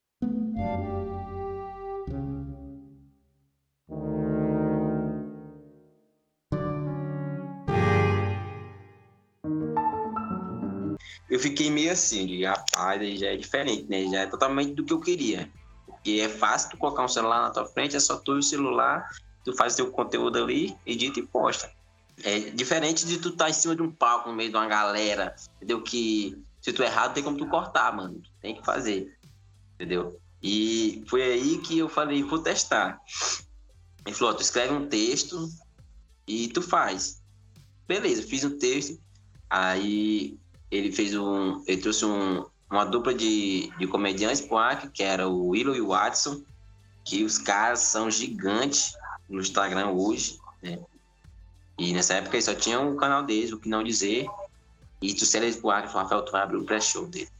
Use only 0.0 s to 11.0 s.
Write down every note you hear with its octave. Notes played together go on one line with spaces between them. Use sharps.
A3 B3
F1 F#2 G3 D4 F5
G4
C#2 C#3
D2 D#3
D3 F#3 D5
C#4
G2 A#2 D3 F3 G4 G#4
D#3
A#3
A5
A4
A3
E6
F#3
A#2
G2
D#3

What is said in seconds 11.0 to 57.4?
Eu fiquei meio assim, de rapaz, já é diferente, né? Já é totalmente do que eu queria. Porque é fácil tu colocar um celular na tua frente, é só tu o celular, tu faz teu conteúdo ali, edita e posta. É diferente de tu estar tá em cima de um palco no meio de uma galera, entendeu? Que se tu errado tem como tu cortar, mano. Tem que fazer, entendeu? E foi aí que eu falei, vou testar. Ele falou, tu escreve um texto e tu faz. Beleza, fiz um texto. Aí ele fez um. Ele trouxe um, uma dupla de, de comediantes pro Acre, que era o Willow e o Watson, que os caras são gigantes no Instagram hoje, né? E nessa época ele só tinha um canal deles, o que não dizer. E tu eles pro ar e falou, Rafael, tu vai abrir um pré-show dele.